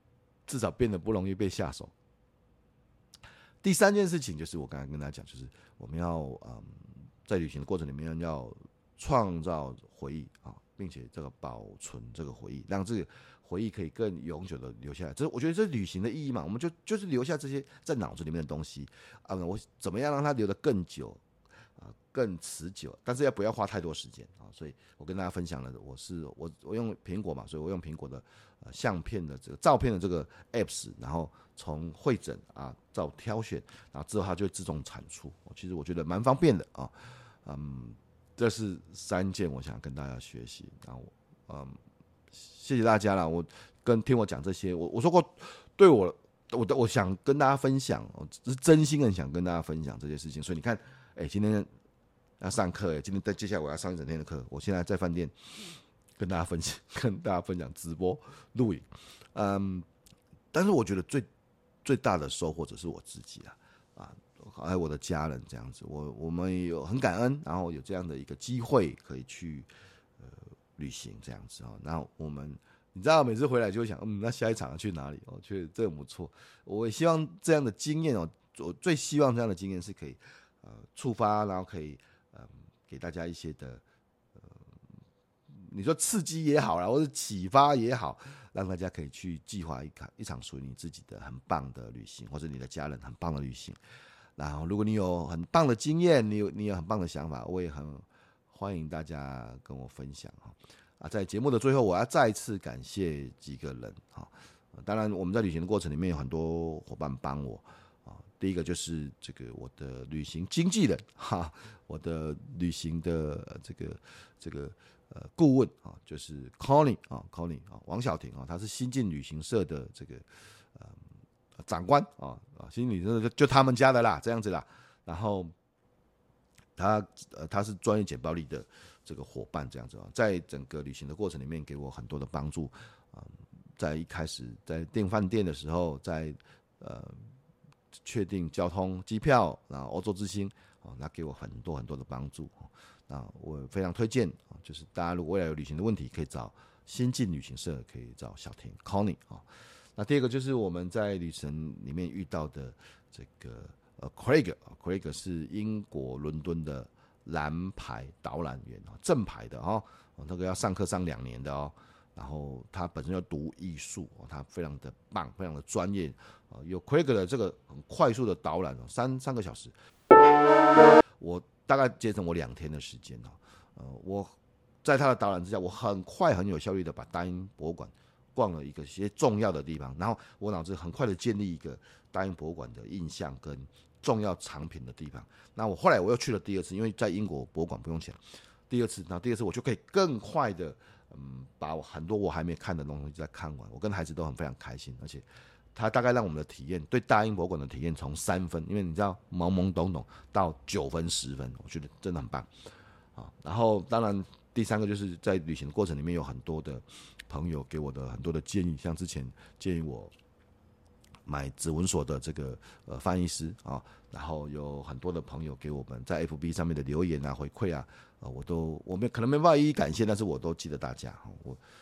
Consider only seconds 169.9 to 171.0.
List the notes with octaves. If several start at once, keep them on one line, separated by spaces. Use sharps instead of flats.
D3 A4
D#4
A#3 A#4